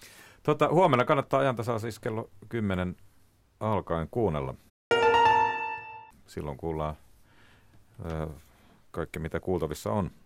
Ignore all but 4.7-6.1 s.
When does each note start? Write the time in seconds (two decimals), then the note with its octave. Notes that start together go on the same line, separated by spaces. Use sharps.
4.91 A#4
5.03 A5
5.14 A#5
5.25 A5